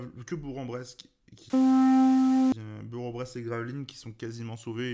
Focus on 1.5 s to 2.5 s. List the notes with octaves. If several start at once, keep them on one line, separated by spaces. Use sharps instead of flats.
C4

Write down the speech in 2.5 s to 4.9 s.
bresse et Gravelines qui sont quasiment sauvés.